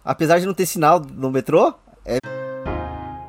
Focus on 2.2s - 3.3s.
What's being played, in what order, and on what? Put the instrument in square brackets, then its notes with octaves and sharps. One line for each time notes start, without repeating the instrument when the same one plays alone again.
[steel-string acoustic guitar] C3 C5 [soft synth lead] G6
[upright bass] D#2 C4 [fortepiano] G#2 D#4 F4 [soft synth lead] G#5